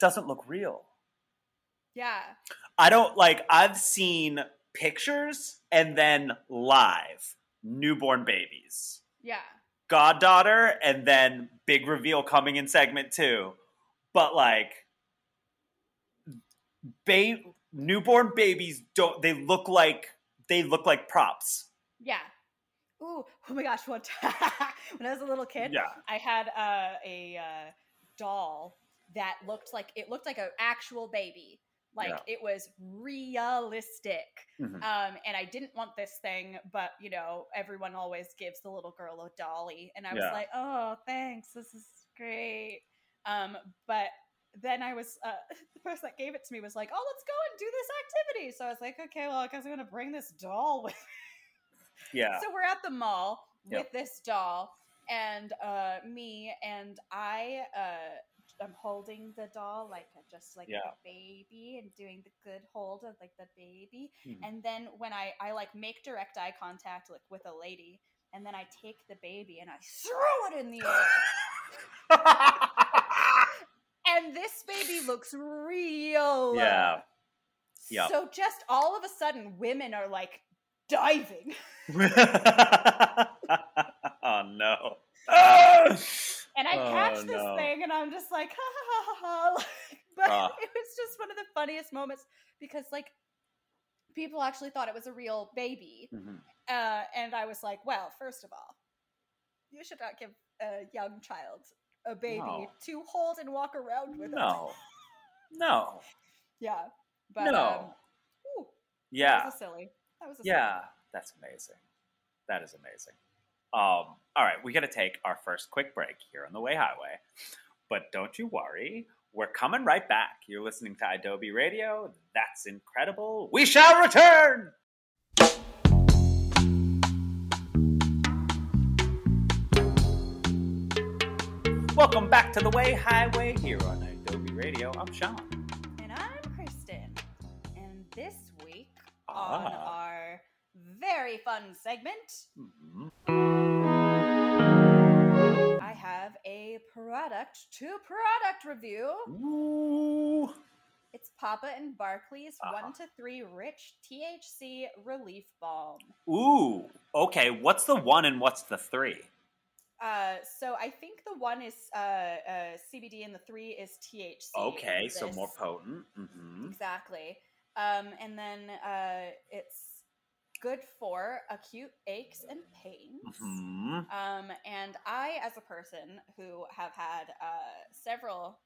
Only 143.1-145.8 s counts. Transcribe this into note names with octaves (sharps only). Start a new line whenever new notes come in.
E3 F#4
B3 D#4 G#4
D#3 F#3 A#3
G#4 C#5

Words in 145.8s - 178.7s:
I have a product to product review. Ooh. It's Papa and Barkley's Uh-huh. 1 to 3 rich THC relief balm. Ooh. Okay, what's the one and what's the three? Uh, so I think the one is uh, uh, CBD and the three is THC. Okay, so more potent. hmm Exactly. Um, and then uh, it's good for acute aches and pains. hmm Um, and I, as a person who have had uh, several